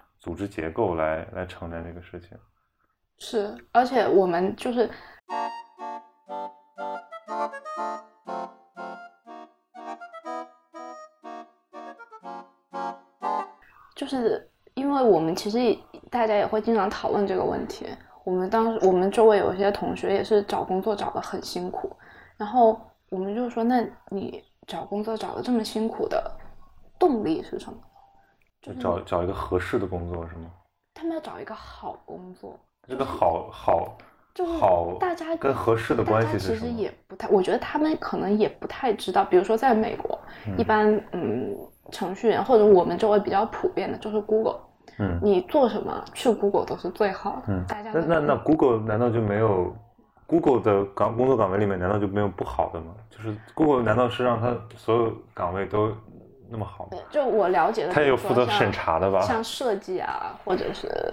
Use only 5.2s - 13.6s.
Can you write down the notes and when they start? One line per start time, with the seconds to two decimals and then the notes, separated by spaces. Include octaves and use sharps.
5.29 A#3 D4 F#4 A#5
5.78 A#3 D4 F#4
6.28 G3 B3 D4
6.78 G3 B3 D4 F5
6.94 F5
7.12 E5
7.28 A3 D4 F4 D#5
7.40 D5
7.52 C#5
7.65 D#5
7.77 A3 D4 F4
8.27 F#3 A3 C4 F4
8.76 F#3 A3 C4 F4 F5
9.26 A#3 D#4 F#4
9.75 A#3 D#4 F#4 F#5
9.87 G5
10.01 F5
10.13 E5
10.25 B3 E4 D#5
10.74 B3 E4 D#5
11.24 A#3 D#4 F#4
11.73 A#3 D#4 F#4 D5
11.86 C#5
11.98 A#4
12.11 A4
12.23 F#3 A#3 C#4 F4
12.72 F#3 A#3 C#4 F4
13.22 G#3 B3 D4 G4
13.38 G4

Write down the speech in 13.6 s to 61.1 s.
就是因为我们其实大家也会经常讨论这个问题。我们当时我们周围有一些同学也是找工作找的很辛苦，然后我们就说：那你找工作找的这么辛苦的动力是什么？就是找找一个合适的工作是吗？他们要找一个好工作。这个好好就是好，大家跟合适的关系其实？也不太，我觉得他们可能也不太知道。比如说，在美国，一般嗯，程序员或者我们周围比较普遍的就是 Google，嗯你做什么去 Google 都是最好的。嗯大家那那那 Google 难道就没有 Google 的岗工作岗位里面难道就没有不好的吗？就是 Google 难道是让他所有岗位都 那么好就我了解的，他也有负责审查的吧？像设计啊，或者是